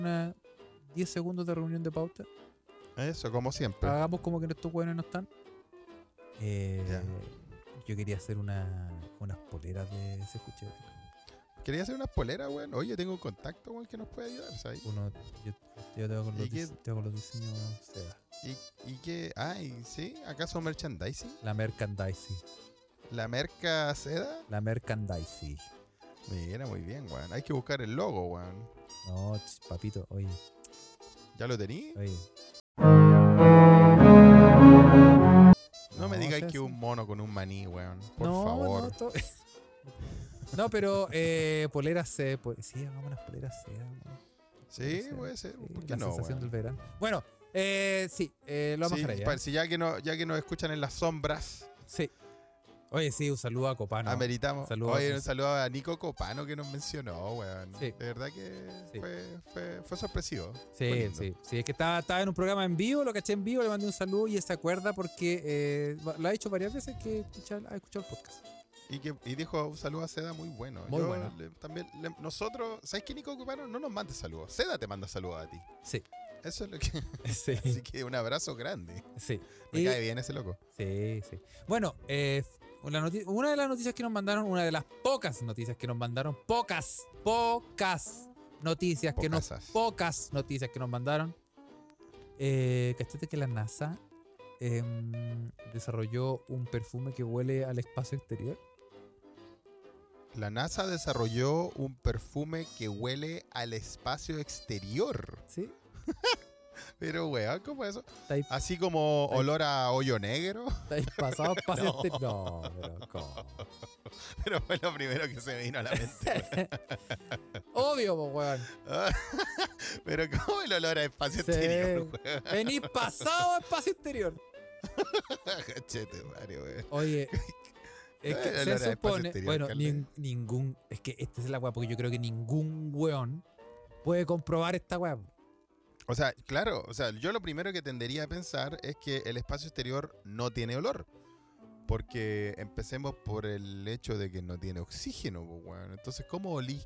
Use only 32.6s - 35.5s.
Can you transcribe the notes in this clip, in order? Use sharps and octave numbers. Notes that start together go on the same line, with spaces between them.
G#2 D#3
E3
E2 C#3 G#3
C#4
C#4
F#2 C#3 F#3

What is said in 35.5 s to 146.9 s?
No, me o digáis que un mono con un maní, weón. Por no, favor. No, No, pero eh, poleras po- sí, hagamos unas poleras seda. weón. Sí, puede ser. ¿Por qué la no, sensación weón? del verano. Bueno, eh, sí, eh, lo vamos Sí, a hacer pa- si ya que, no, ya que nos escuchan en las sombras, Sí. Oye, sí, un saludo a Copano. ameritamos. Saludos. Oye, un saludo a Nico Copano que nos mencionó, weón. Sí. De verdad que Sí. fue, fue, fue sorpresivo. Sí, sí, sí, es que estaba, estaba en un programa en vivo, lo caché en vivo, le mandé un saludo y se acuerda porque eh, lo ha hecho varias veces que escucha- ha escuchado el podcast. Y, que, y dijo un saludo a Seda muy bueno. Muy Yo bueno. le- también, le- nosotros, ¿sabes que Nico Copano no nos manda saludos? Seda te manda saludos a ti. Sí, Eso es lo que. sí, Así que un abrazo grande. sí. Me Y- cae bien ese loco. Sí, sí. Bueno, eh, una, de las noticias que nos mandaron, una de las pocas noticias que nos mandaron, pocas, pocas noticias que nos, pocas noticias que nos mandaron. Eh, ¿Cachaste que la NASA em, desarrolló un perfume que huele al espacio exterior? La NASA desarrolló un perfume que huele al espacio exterior. Sí. Pero, weón, ¿cómo es eso? Así como olor a hoyo negro. está ahí pasado espacio No. exterior. No, pero ¿cómo? Pero fue lo primero que se me vino a la mente. Obvio, po, weón. Pero, ¿cómo el olor a espacio Sí. exterior, weón? Vení pasado a espacio exterior. Chete, Mario, weón. Oye, es que a se supone, exterior, bueno, nin- ningún, es que esta es la weá, porque yo creo que ningún weón puede comprobar esta weá. O sea, claro, o sea, yo lo primero que tendería a pensar es que el espacio exterior no tiene olor. Porque empecemos por el hecho de que no tiene oxígeno, pues, weón. Entonces, ¿cómo olí?